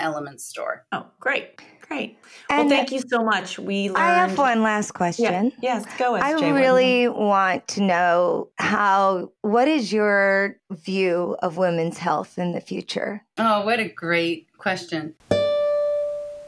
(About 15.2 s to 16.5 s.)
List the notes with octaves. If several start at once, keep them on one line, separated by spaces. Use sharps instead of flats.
D5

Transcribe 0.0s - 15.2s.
Elements store. Oh, great. Great. And well, thank you so much. We learned. I have one last question. Yeah. Yes, go. Ahead. I SJ. really want to know how, what is your view of women's health in the future? Oh, what a great question.